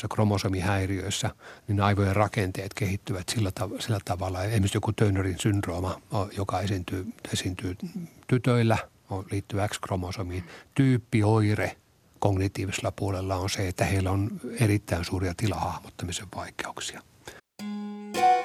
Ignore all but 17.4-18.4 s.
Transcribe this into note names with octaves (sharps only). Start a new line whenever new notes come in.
G#3
F4 F#4 B4 F#5 G5